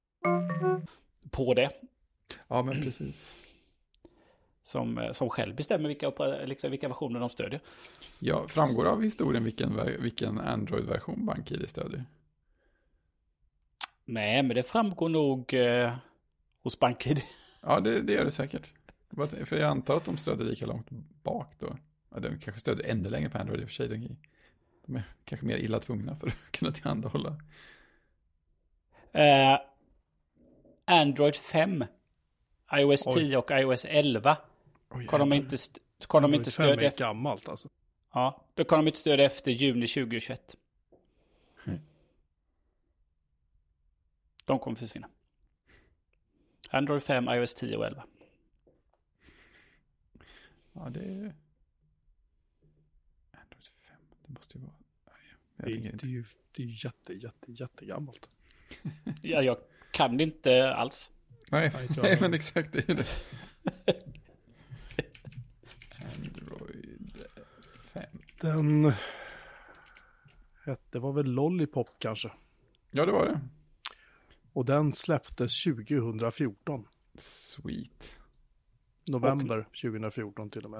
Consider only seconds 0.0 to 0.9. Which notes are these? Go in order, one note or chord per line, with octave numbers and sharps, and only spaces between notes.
F3 F4
D#3
F#4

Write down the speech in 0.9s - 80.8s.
på det Ja, men precis. som, eh, som själv bestämmer vilka, liksom, vilka versioner de stödjer. Ja, framgår av historien vilken, vilken Android-version BankID stödjer? Nej, men det framgår nog eh, hos BankID. Ja, det, det gör det säkert. För jag antar att de stödjer lika långt bak då. Ja, de kanske stödjer ännu längre på Android i och för sig. De, de är kanske mer illa tvungna för att kunna tillhandahålla. Eh, Android 5, iOS Oj. 10 och iOS 11 Oj, kan de inte, kan de inte stödja efter, gammalt alltså. ja, då kan de inte stödja efter juni 2021. Mm. De kommer försvinna. Android 5, iOS 10 och 11. Ja, det är... Android 5, det måste ju vara... Nej, Jag Det, inte. det är ju det är jätte, jätte, jättegammalt. Ja, jag kan det inte alls. Nej, Nej, men exakt det är det. Android 5. Den hette, var väl Lollipop kanske. Ja, det var det. Och den släpptes 2014. Sweet. November 2014 till och med.